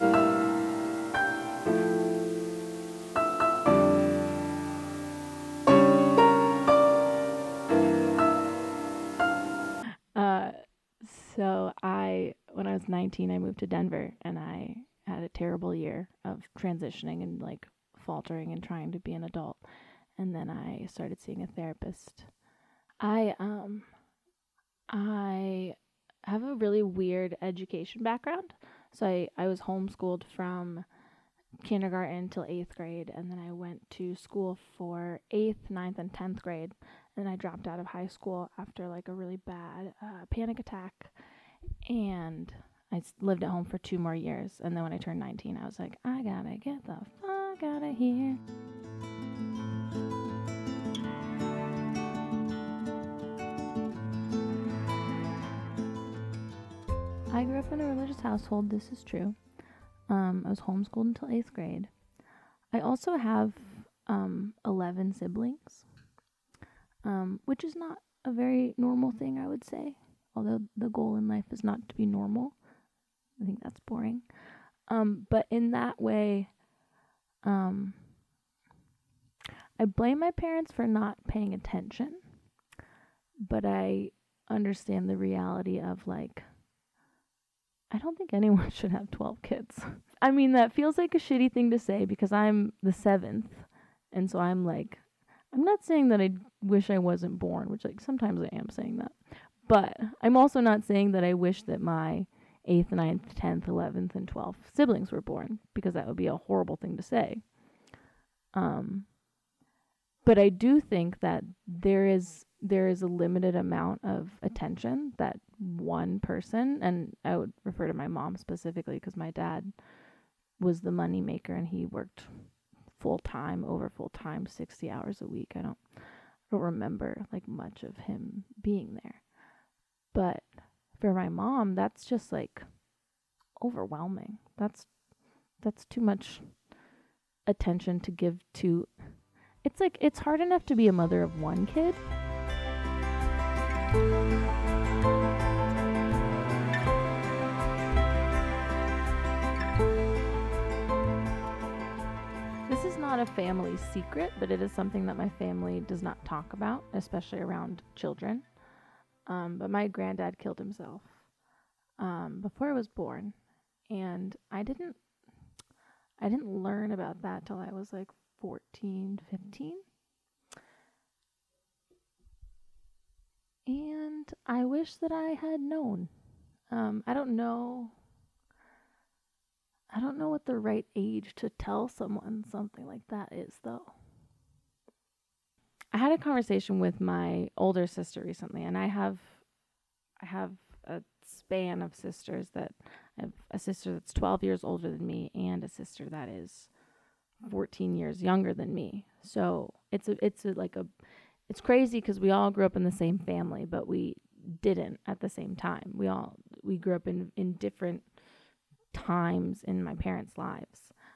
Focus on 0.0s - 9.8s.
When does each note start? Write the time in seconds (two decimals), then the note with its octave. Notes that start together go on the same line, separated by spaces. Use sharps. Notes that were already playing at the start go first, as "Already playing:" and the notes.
Already playing: A2 G3 A#3 F5 F6
0.13 E5 E6
1.14 G5 G6
1.65 A2 F3 A3 E4
3.15 E5 E6
3.40 E5 E6
3.66 F2 D3 G3 D5 D6
5.67 C#3 G3 D4 C#5 C#6
6.17 A#4 A#5
6.67 D5 D6
7.69 G2 E3 A#3 E4
8.19 E5 E6
9.20 F5 F6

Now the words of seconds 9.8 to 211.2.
Uh, so I, when I was 19, I moved to Denver and I had a terrible year of transitioning and like faltering and trying to be an adult. And then I started seeing a therapist. I, um, I have a really weird education background. So I, I was homeschooled from kindergarten till eighth grade, and then I went to school for eighth, ninth, and tenth grade, and I dropped out of high school after like a really bad uh, panic attack, and I lived at home for two more years. And then when I turned 19, I was like, I gotta get the fuck out of here. I grew up in a religious household. This is true. Um, I was homeschooled until eighth grade. I also have um, 11 siblings um, which is not a very normal thing, I would say. Although the goal in life is not to be normal. I think that's boring. Um, but in that way, um, I blame my parents for not paying attention, but I understand the reality of like, I don't think anyone should have 12 kids. I mean, that feels like a shitty thing to say because I'm the seventh. And so I'm like, I'm not saying that I wish I wasn't born, which like sometimes I am saying that. But I'm also not saying that I wish that my 8th, ninth, 10th, 11th and 12th siblings were born because that would be a horrible thing to say. Um but I do think that there is there is a limited amount of attention that one person and I would refer to my mom specifically because my dad was the money maker and he worked full time over full time 60 hours a week. I don't I don't remember like much of him being there. But for my mom that's just like overwhelming. That's that's too much attention to give to it's like it's hard enough to be a mother of one kid not a family secret, but it is something that my family does not talk about, especially around children. Um, but my granddad killed himself um, before I was born, and I didn't. I didn't learn about that till I was like 14, 15. And I wish that I had known. Um, I don't know I don't know what the right age to tell someone something like that is, though. I had a conversation with my older sister recently, and I have, I have a span of sisters that I have a sister that's 12 years older than me and a sister that is 14 years younger than me. So it's a, it's a, like a, it's crazy because we all grew up in the same family, but we didn't at the same time. We all we grew up in in different times in my parents' lives.